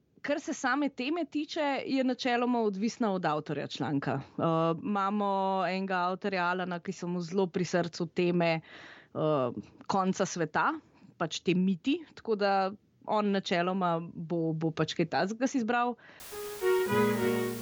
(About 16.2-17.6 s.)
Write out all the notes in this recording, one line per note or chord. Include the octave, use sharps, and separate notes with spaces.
G#4
F#4 A#4
A#2 G#3 G#4 B4
F#4 A#4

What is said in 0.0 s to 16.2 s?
kar se same teme tiče, je načeloma odvisna od avtorja članka. Uh, imamo enega avtorja, Alana, ki so mu zelo pri srcu teme uh, konca sveta, pač te miti. Tako da on načeloma bo, bo pač kaj tazga si izbral.